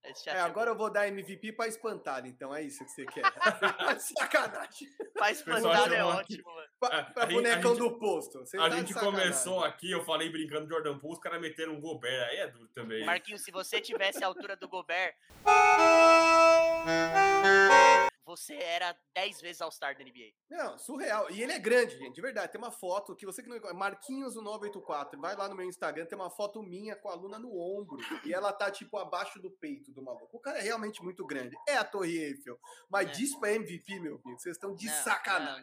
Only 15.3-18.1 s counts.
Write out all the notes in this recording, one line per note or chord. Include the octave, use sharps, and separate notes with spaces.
G#4 A4 F#5
E4 E5
E3
G4
G3
C#4 A#4 C5